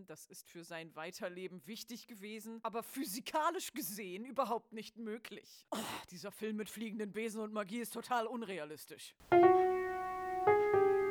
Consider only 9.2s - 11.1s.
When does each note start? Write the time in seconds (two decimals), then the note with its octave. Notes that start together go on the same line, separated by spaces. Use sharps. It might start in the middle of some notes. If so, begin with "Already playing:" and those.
9.32 F4
9.43 F#4
10.47 G#4
10.73 G4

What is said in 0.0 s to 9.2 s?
Das ist für sein Weiterleben wichtig gewesen, aber physikalisch gesehen überhaupt nicht möglich. Oh, dieser Film mit fliegenden Besen und Magie ist total unrealistisch.